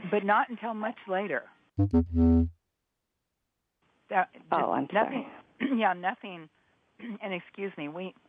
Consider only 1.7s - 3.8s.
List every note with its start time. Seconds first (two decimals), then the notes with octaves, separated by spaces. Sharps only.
1.78 G2
1.93 E2
2.09 E2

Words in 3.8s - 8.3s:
That, oh, I'm nothing, sorry. Yeah, nothing. And excuse me, we.